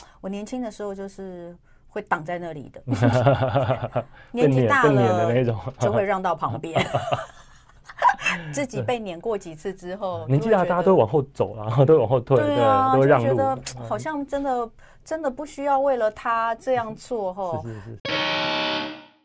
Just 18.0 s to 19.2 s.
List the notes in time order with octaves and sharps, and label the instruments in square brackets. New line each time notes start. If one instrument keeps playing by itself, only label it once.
[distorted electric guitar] D#4 C#5